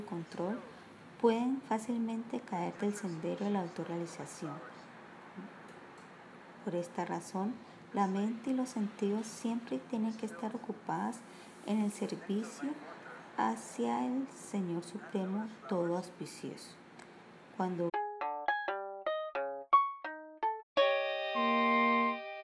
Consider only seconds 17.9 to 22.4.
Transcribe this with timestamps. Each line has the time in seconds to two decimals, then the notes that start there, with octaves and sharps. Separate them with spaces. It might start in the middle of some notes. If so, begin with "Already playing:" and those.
17.94 G#4
18.21 D3
18.48 G#5
18.68 G3
19.06 D#5
19.35 C#3
19.73 C#6
20.04 D#4
20.43 A4
20.77 G4 C#5 D#5
21.36 A#3 C6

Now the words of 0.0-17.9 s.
control pueden fácilmente caer del sendero de la autorrealización. Por esta razón, la mente y los sentidos siempre tienen que estar ocupadas en el servicio hacia el Señor Supremo todo auspicioso. Cuando